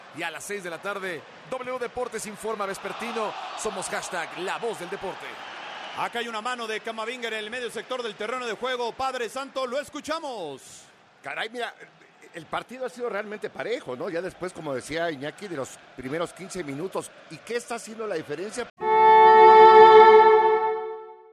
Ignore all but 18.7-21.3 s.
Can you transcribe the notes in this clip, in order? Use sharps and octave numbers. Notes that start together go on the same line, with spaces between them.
F#4 A4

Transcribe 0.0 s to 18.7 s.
y a las 6 de la tarde W Deportes informa vespertino. Somos hashtag La Voz del Deporte. Acá hay una mano de Camavinga en el medio sector del terreno de juego. Padre Santo, lo escuchamos. Caray, mira, el partido ha sido realmente parejo, ¿no? Ya después, como decía Iñaki, de los primeros 15 minutos. ¿Y qué está haciendo la diferencia?